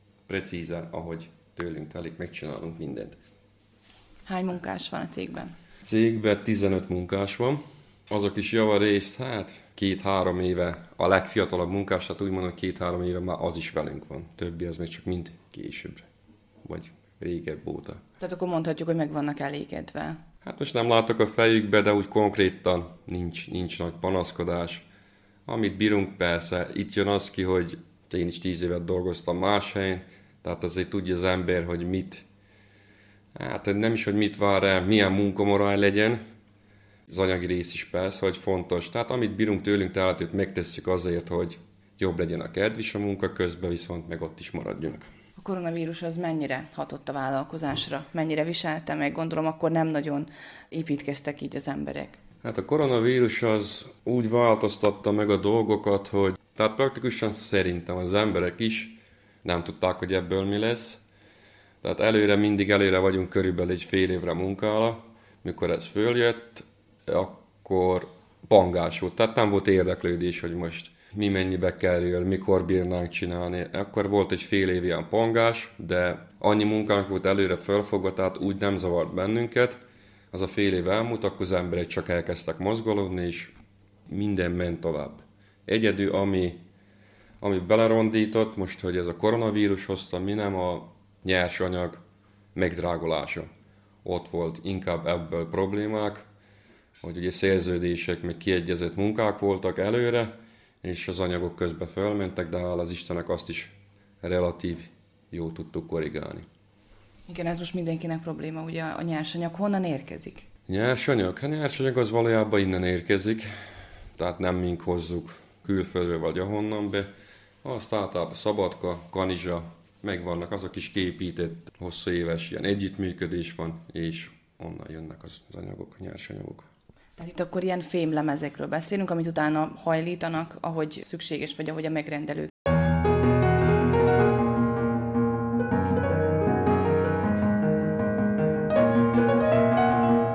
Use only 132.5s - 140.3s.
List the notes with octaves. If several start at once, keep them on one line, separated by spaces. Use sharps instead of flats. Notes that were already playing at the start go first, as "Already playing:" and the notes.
E2 C#5
E2
B2 G#4
B2 G#4
E2 F#4
E2 F#4
G#4
B2
A#4
B2
F#4
A#2 G#4
A#2
A#2
A#2
A#2
A#2
A#2
A#2
B4
F#2 A#4
F#2
B4
C#5
D#3 B4
A#4
D#3
G#4
F#2 F#4
F#2 G#4
D#3 A#4
D#3 B4
G#2
G#2
D#3
D#3
G#2
G#2
D#3
D#3
D#5
A#2 C#5
A#2
A#2 B4
A#2 C#5
D#5
A#2 E5
A#2
F#5
A#2
E5
A#2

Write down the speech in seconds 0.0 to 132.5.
precízen, ahogy tőlünk telik, megcsinálunk mindent. Hány munkás van a cégben? Cégben 15 munkás van. Azok is javarészt, hát két-három éve, a legfiatalabb munkás, tehát úgy mondom, két-három éve már az is velünk van. Többi az még csak mind későbbre. Vagy régebb óta. Tehát akkor mondhatjuk, hogy meg vannak elégedve. Hát most nem látok a fejükbe, de úgy konkrétan nincs, nincs nagy panaszkodás. Amit bírunk persze, itt jön az ki, hogy én is tíz évet dolgoztam más helyen, tehát azért tudja az ember, hogy mit, hát nem is, hogy mit vár el, milyen munkamorál legyen, az anyagi rész is persze, hogy fontos. Tehát amit bírunk tőlünk, tehát megtesszük azért, hogy jobb legyen a kedv is a munka közben, viszont meg ott is maradjunk. A koronavírus az mennyire hatott a vállalkozásra? Mennyire viselte meg? Gondolom akkor nem nagyon építkeztek így az emberek. Hát a koronavírus az úgy változtatta meg a dolgokat, hogy tehát praktikusan szerintem az emberek is nem tudták, hogy ebből mi lesz. Tehát előre, mindig előre vagyunk körülbelül egy fél évre munkára. Mikor ez följött, akkor pangás volt. Tehát nem volt érdeklődés, hogy most mi mennyibe kerül, mikor bírnánk csinálni. Akkor volt egy fél év ilyen pangás, de annyi munkánk volt előre fölfogva, tehát úgy nem zavart bennünket. Az a fél év elmúlt, akkor az emberek csak elkezdtek mozgolódni, és minden ment tovább. Egyedül, ami ami belerondított, most, hogy ez a koronavírus hozta, mi nem a nyersanyag megdrágolása. Ott volt inkább ebből problémák, hogy ugye szerződések, meg kiegyezett munkák voltak előre, és az anyagok közben fölmentek, de hál' az Istenek azt is relatív jó tudtuk korrigálni. Igen, ez most mindenkinek probléma, ugye a nyersanyag honnan érkezik? Nyersanyag? Hát nyersanyag az valójában innen érkezik, tehát nem mink hozzuk külföldről vagy ahonnan be, azt általában Szabadka, Kanizsa, megvannak azok is képített, hosszú éves ilyen együttműködés van, és onnan jönnek az, az anyagok, nyersanyagok. Tehát itt akkor ilyen fémlemezekről beszélünk, amit utána hajlítanak, ahogy szükséges, vagy ahogy a megrendelő